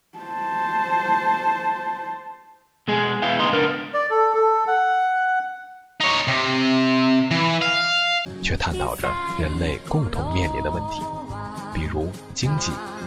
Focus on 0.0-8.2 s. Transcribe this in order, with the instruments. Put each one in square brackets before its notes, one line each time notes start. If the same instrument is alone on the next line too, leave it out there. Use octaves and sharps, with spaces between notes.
[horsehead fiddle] C5 A5
[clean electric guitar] B2 G#3 G#4
B3 E4 F5 G5
D2 D#4 D#5 C6
C#2 B3 D4 A#4
[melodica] D5
A4
A4
F#5
[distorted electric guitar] D#4 C#5
C3
E3
F5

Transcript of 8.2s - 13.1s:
却探讨着人类共同面临的问题，比如经济、